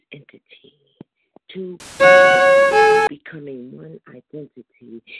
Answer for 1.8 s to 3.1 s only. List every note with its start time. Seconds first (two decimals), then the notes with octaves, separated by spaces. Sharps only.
2.00 C#5 F#5
2.38 C#5
2.73 A4 G#5